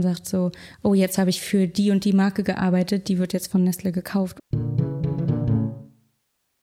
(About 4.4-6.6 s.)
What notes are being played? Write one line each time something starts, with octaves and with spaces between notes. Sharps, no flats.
A#2 D3
C#3 E3
C#3 E3
E3
A#2 D3
A2 C#3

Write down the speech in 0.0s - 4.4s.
sagt so, oh, jetzt habe ich für die und die Marke gearbeitet, die wird jetzt von Nestle gekauft